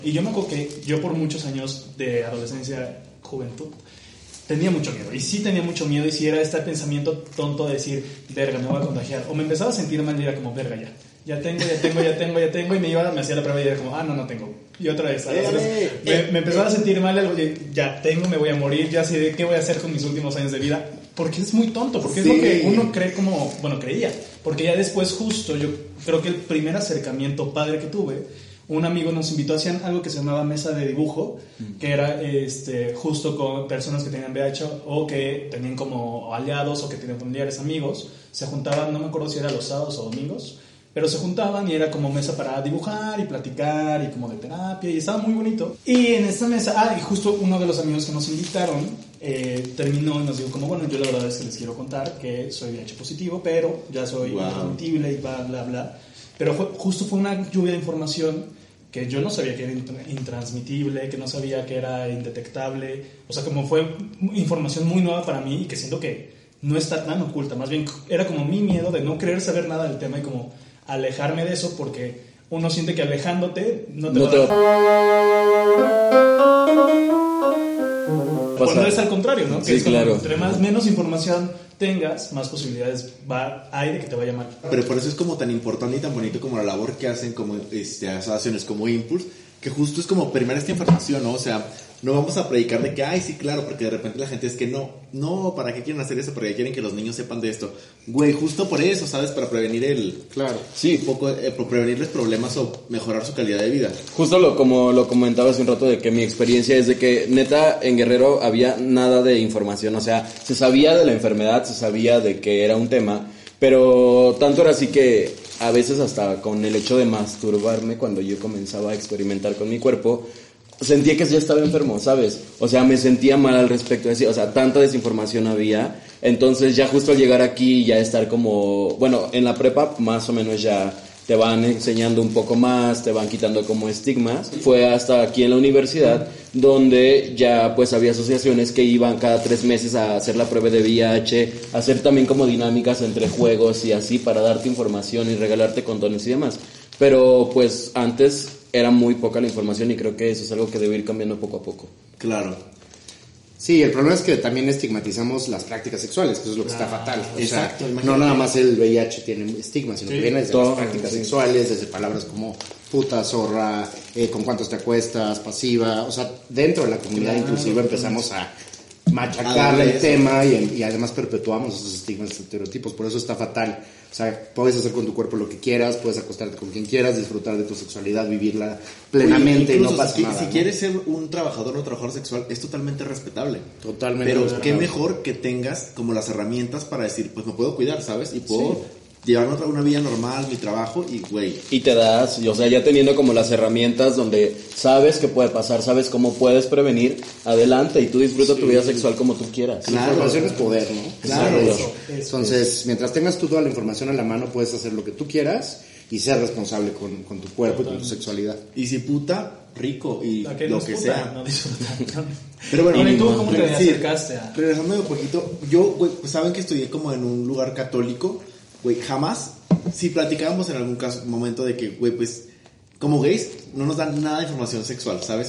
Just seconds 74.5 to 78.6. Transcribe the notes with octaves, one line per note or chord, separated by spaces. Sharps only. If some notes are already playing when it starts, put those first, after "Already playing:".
Already playing: G#3
C4
A3
C4
C#4
D#4
C#4
D#4
E4
C#4
D#4
C4
D#3
C#3
D#3
C3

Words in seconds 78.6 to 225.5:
pasar. Cuando es al contrario, ¿no? Que Sí, es como claro. entre más menos información tengas, más posibilidades va, hay de que te vaya mal. Pero por eso es como tan importante y tan bonito como la labor que hacen como este, asociaciones como Impulse, que justo es como primar esta información, ¿no? O sea, no vamos a predicar de que, ay, sí, claro, porque de repente la gente es que no, no, ¿para qué quieren hacer eso? Porque quieren que los niños sepan de esto. Güey, justo por eso, ¿sabes? Para prevenir el... Claro. Sí. Un poco, eh, por prevenirles problemas o mejorar su calidad de vida. Justo lo, como lo comentaba hace un rato de que mi experiencia es de que neta en Guerrero había nada de información, o sea, se sabía de la enfermedad, se sabía de que era un tema, pero tanto era así que a veces hasta con el hecho de masturbarme cuando yo comenzaba a experimentar con mi cuerpo, sentía que ya estaba enfermo, ¿sabes? O sea, me sentía mal al respecto de o sea, tanta desinformación había, entonces ya justo al llegar aquí ya estar como, bueno, en la prepa más o menos ya te van enseñando un poco más, te van quitando como estigmas. Fue hasta aquí en la universidad donde ya pues había asociaciones que iban cada tres meses a hacer la prueba de VIH, hacer también como dinámicas entre juegos y así para darte información y regalarte condones y demás. Pero pues antes era muy poca la información y creo que eso es algo que debe ir cambiando poco a poco. Claro. Sí, el problema es que también estigmatizamos las prácticas sexuales, que eso es lo que está fatal. O exacto, sea, no nada más el VIH tiene estigma, sino Sí, que viene desde todo, las prácticas sí. sexuales, desde palabras como puta, zorra, eh, con cuántos te acuestas, pasiva. O sea, dentro de la comunidad Claro, inclusiva empezamos a machacar el eso. tema y, y además perpetuamos esos estigmas, esos estereotipos. Por eso está fatal. O sea, puedes hacer con tu cuerpo lo que quieras, puedes acostarte con quien quieras, disfrutar de tu sexualidad, vivirla plenamente Oye, y no pasa si, nada. Si quieres ser un trabajador o trabajador sexual, es totalmente respetable. Totalmente Pero respetable. qué mejor que tengas como las herramientas para decir, pues me puedo cuidar, ¿sabes? Y puedo llevar otra, una vida normal, mi trabajo y, güey, Y te das, y, o sea, ya teniendo como las herramientas donde sabes qué puede pasar, sabes cómo puedes prevenir, adelante y tú disfruta tu vida sexual como tú quieras. La información es poder, ¿no? Claro. Es Eso, eso, Entonces, mientras tengas tú toda la información a la mano, puedes hacer lo que tú quieras y ser responsable con, con tu cuerpo y con tu sexualidad. y si puta, rico y La que lo que disfruta, sea. no disfruta. Pero bueno, ¿y tú cómo te sí, acercaste a...? Regresando un poquito, yo, güey, pues saben que estudié como en un lugar católico, güey, jamás, si platicábamos en algún caso, momento de que, güey, pues, como gays, no nos dan nada de información sexual, ¿sabes?